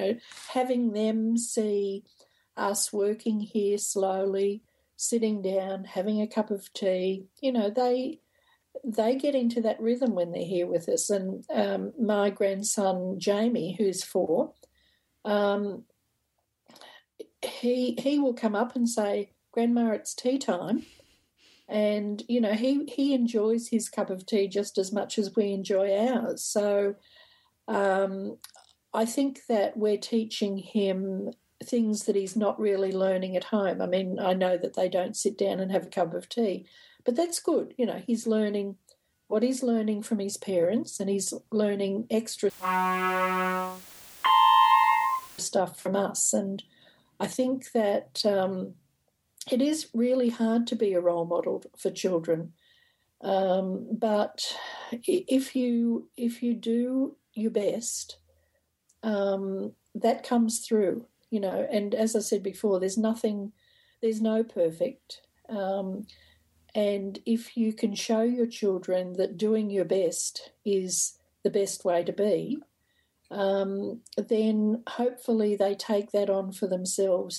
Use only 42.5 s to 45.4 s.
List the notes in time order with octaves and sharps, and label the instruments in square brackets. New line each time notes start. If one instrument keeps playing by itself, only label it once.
[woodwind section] F#3
[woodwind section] A5 A#5 [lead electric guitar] C6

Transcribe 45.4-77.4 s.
stuff from us. And i think that um, it is really hard to be a role model for children um, but if you if you do your best, um, that comes through, you know. And as I said before, there's nothing, there's no perfect. Um, and if you can show your children that doing your best is the best way to be, um, then hopefully they take that on for themselves